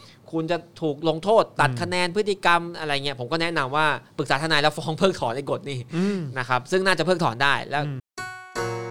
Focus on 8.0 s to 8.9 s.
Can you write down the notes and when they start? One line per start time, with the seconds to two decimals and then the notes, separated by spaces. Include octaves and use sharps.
8.18 F#4
8.56 A#2 F#3 F#4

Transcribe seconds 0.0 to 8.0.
คุณจะถูกลงโทษตัดคะแนนพฤติกรรมอะไรเงี้ยผมก็แนะนำว่าปรึกษาทนายแล้วฟ้องเพิกถอนไอ้กฎนี่อืมนะครับซึ่งน่าจะเพิกถอนได้ แล้ว